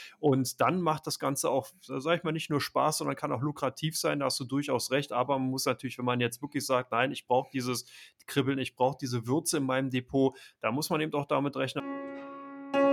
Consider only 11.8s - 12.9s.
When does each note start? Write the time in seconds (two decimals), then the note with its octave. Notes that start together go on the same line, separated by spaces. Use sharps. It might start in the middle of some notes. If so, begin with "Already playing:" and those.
Already playing: C#4
12.74 C#4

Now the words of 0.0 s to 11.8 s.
Und dann macht das Ganze auch, sag ich mal, nicht nur Spaß, sondern kann auch lukrativ sein, da hast du durchaus recht. Aber man muss natürlich, wenn man jetzt wirklich sagt, nein, ich brauche dieses Kribbeln, ich brauche diese Würze in meinem Depot, da muss man eben auch damit rechnen,